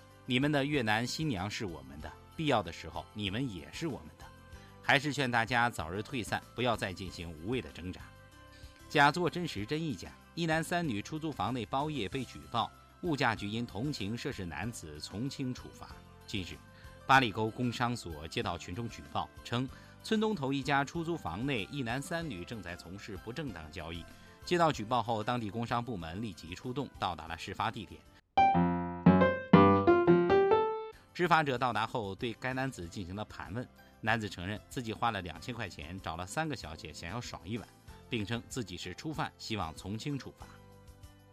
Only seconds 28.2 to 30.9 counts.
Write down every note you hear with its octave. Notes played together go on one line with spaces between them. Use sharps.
G5
F2
F#2
C5
G2
F4
F3
G4
A4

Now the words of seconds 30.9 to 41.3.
执法者到达后，对该男子进行了盘问。男子承认自己花了两千块钱找了三个小姐，想要爽一晚，并称自己是初犯，希望从轻处罚。